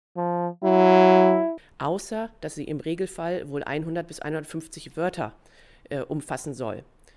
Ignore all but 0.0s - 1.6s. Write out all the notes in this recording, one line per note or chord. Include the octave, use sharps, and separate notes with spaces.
F3
F#3 E4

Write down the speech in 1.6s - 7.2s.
außer dass sie im Regelfall wohl 100 bis 150 Wörter äh, umfassen soll.